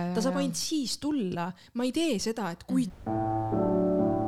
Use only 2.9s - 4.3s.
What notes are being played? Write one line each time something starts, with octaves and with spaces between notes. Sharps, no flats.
A2
F#3 A3 D4
A2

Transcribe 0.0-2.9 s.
ta saab ainult siis tulla. ma ei tee seda, et kui mm -hmm.